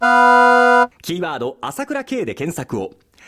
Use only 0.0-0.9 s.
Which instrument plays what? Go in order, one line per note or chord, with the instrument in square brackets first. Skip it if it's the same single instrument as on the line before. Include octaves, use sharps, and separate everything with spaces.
[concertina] B3 B4 F5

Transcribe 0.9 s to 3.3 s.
キーワード朝倉慶で検索を。